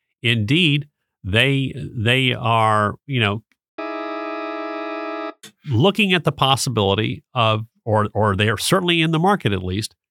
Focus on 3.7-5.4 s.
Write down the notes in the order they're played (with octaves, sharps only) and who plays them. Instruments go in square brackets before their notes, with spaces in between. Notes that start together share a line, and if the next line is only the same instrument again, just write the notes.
[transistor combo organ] D#4 E4 G#4 E5 D6 D#6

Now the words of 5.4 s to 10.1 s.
looking at the possibility of or or they are certainly in the market at least